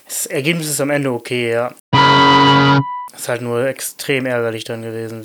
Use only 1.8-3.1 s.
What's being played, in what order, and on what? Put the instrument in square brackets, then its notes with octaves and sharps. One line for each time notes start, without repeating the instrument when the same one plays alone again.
[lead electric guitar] C#3 A#4 [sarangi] B5